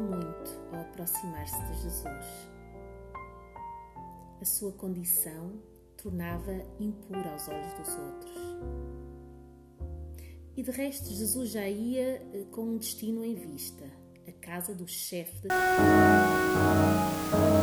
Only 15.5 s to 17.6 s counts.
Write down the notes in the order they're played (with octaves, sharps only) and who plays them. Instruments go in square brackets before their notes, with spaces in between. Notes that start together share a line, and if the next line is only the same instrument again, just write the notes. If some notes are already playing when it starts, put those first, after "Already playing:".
Already playing: [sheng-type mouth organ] F#4
[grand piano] F#2 D#3 G#3 D#4
[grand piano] F#2 D#3 G#3 D#4 [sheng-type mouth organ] G#4
[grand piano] F#2 D#3 G#3 D#4 [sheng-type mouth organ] E4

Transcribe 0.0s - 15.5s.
muito ao aproximar-se de Jesus a sua condição tornava impura aos olhos dos outros. E de resto, Jesus já ia eh, com um destino em vista a casa do chefe da